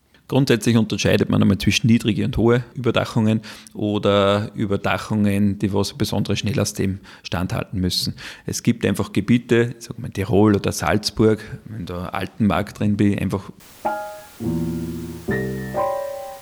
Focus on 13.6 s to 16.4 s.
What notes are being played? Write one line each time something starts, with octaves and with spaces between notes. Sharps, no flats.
D#5 G#5 F6
E2 A#2
C2 A4 A6 A#6
C#5 D5 G5 B5 C6